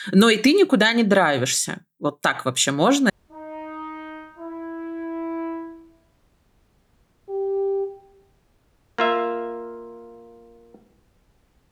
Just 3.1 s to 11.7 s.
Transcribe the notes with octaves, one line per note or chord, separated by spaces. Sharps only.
D#4
E4
G4
A#3 F4 E5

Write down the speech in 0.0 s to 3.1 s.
Но и ты никуда не драйвишься. Вот так вообще можно?